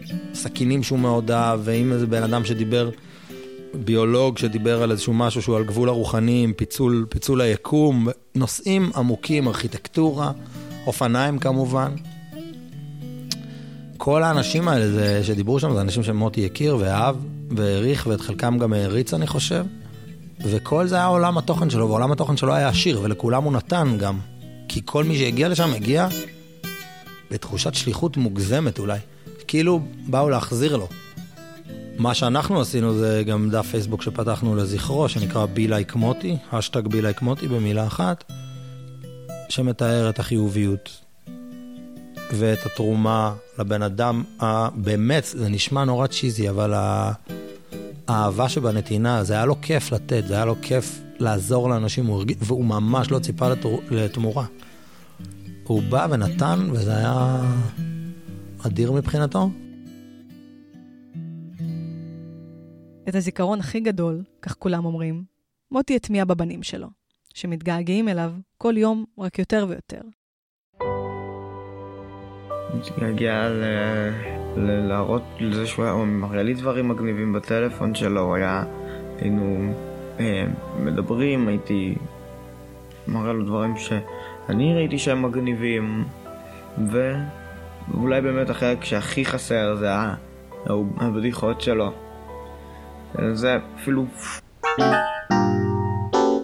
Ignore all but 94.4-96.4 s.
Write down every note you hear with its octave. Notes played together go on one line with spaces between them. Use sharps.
A#4 G5 C#6 E6 F6 A6
C3 A3 C#4 F#4 E5 G5
D#5 G#5 A5 F#6 G6
G2 A#2 F4 G4 A#5
A#3 C#4 F#4 G4 A4 B4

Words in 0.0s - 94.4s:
סכינים שהוא מאוד אהב, ואם איזה בן אדם שדיבר ביולוג שדיבר על איזשהו משהו שהוא על גבול הרוחני, פיצול, פיצול היקום, נושאים עמוקים, ארכיטקטורה, אופניים כמובן. כל האנשים האלה זה, שדיברו שם זה אנשים שמוטי הכיר ואהב והעריך ואת חלקם גם העריץ אני חושב. וכל זה היה עולם התוכן שלו, ועולם התוכן שלו היה עשיר, ולכולם הוא נתן גם. כי כל מי שהגיע לשם הגיע בתחושת שליחות מוגזמת אולי. כאילו באו להחזיר לו. מה שאנחנו עשינו זה גם דף פייסבוק שפתחנו לזכרו, שנקרא be like מוטי, hashtag be like מוטי במילה אחת, שמתאר את החיוביות ואת התרומה לבן אדם, באמת, זה נשמע נורא cheesy, אבל האהבה שבנתינה, זה היה לו כיף לתת, זה היה לו כיף לעזור לאנשים, והוא ממש לא ציפה לתמורה. הוא בא ונתן, וזה היה... אדיר מבחינתו. את הזיכרון הכי גדול, כך כולם אומרים, מוטי הטמיע בבנים שלו, שמתגעגעים אליו כל יום רק יותר ויותר. מתגעגע ל- ל- להראות לזה שהוא היה מראה לי דברים מגניבים בטלפון שלו, היה, היינו אה, מדברים, הייתי מראה לו דברים שאני ראיתי שהם מגניבים, ואולי באמת החלק שהכי חסר זה הבדיחות שלו. זה אפילו,